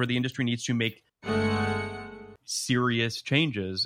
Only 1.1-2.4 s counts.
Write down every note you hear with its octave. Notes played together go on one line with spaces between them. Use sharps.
G1 G#3 A3 F#5 C#7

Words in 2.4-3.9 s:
serious changes